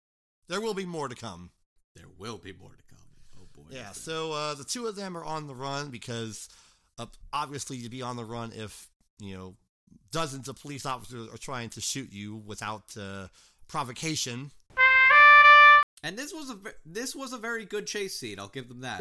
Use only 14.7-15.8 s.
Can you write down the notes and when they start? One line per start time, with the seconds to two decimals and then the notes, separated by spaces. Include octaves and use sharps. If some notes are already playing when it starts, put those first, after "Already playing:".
14.79 C5
15.11 D5
15.43 D5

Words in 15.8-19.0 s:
And this was a this was a very good chase scene. I'll give them that.